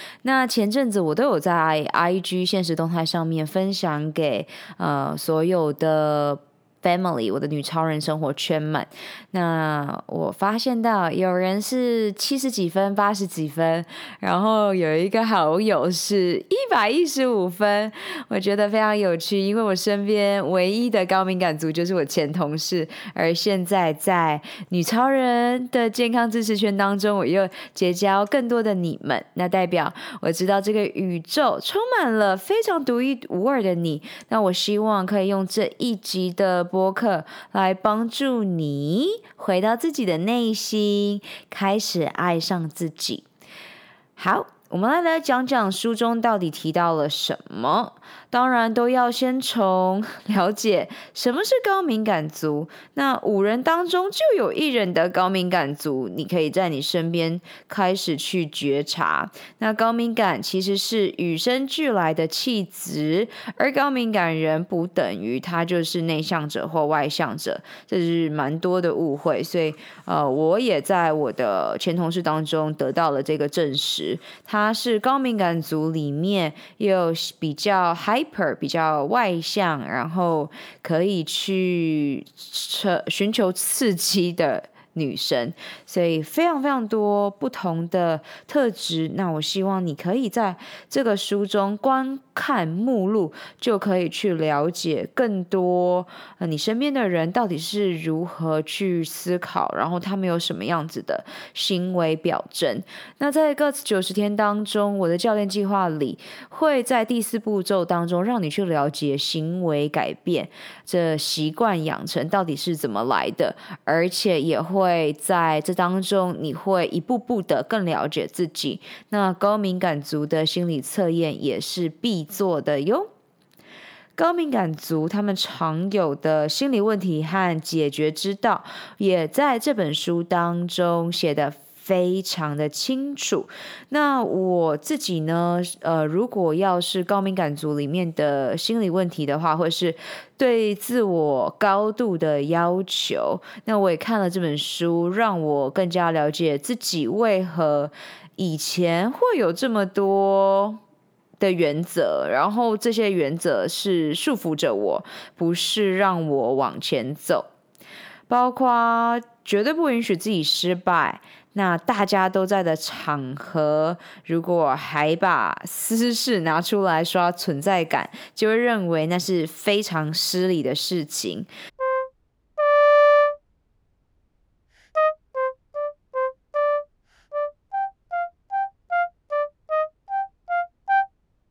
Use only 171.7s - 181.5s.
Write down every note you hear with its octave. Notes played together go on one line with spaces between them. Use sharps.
C5
D5
D#5
C5
D5
C5
D5
D5
G5
F5
G5
F5
D5
D#5
G5
F5
G5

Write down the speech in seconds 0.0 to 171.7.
那前阵子我都有在 IG 现实动态上面分享给 呃所有的。Family，我的女超人生活圈们，那我发现到有人是七十几分、八十几分，然后有一个好友是一百一十五分，我觉得非常有趣，因为我身边唯一的高敏感族就是我前同事，而现在在女超人的健康知识圈当中，我又结交更多的你们，那代表我知道这个宇宙充满了非常独一无二的你，那我希望可以用这一集的。播客来帮助你回到自己的内心，开始爱上自己。好。我们来来讲讲书中到底提到了什么。当然都要先从 了解什么是高敏感族。那五人当中就有一人的高敏感族，你可以在你身边开始去觉察。那高敏感其实是与生俱来的气质，而高敏感人不等于他就是内向者或外向者，这是蛮多的误会。所以呃，我也在我的前同事当中得到了这个证实。他是高敏感族里面又比较还比较外向，然后可以去寻求刺激的。女生，所以非常非常多不同的特质。那我希望你可以在这个书中观看目录，就可以去了解更多。呃，你身边的人到底是如何去思考，然后他们有什么样子的行为表征。那在 g u t 九十天当中，我的教练计划里，会在第四步骤当中让你去了解行为改变，这习惯养成到底是怎么来的，而且也。会在这当中，你会一步步的更了解自己。那高敏感族的心理测验也是必做的哟。高敏感族他们常有的心理问题和解决之道，也在这本书当中写的。非常的清楚。那我自己呢？呃，如果要是高敏感族里面的心理问题的话，或是对自我高度的要求，那我也看了这本书，让我更加了解自己为何以前会有这么多的原则，然后这些原则是束缚着我，不是让我往前走，包括绝对不允许自己失败。那大家都在的场合，如果还把私事拿出来刷存在感，就会认为那是非常失礼的事情。